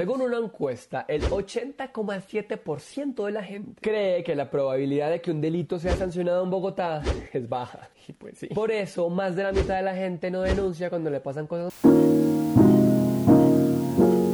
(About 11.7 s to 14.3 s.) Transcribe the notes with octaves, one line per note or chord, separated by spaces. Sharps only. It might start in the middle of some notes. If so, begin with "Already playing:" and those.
D#3 A#3 C#4 F4
C3 F3 G#3 D#4 F#4
C#3 F3 A#3 D#4
F#3 A#3 F4 G#4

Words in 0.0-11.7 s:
Según una encuesta, el 80,7% de la gente cree que la probabilidad de que un delito sea sancionado en Bogotá es baja. Y pues sí. Por eso, más de la mitad de la gente no denuncia cuando le pasan cosas